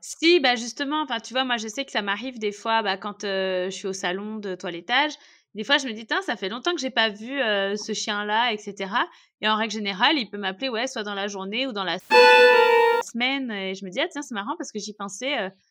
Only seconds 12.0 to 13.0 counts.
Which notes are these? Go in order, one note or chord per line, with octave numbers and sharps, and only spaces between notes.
B4 A5
A#4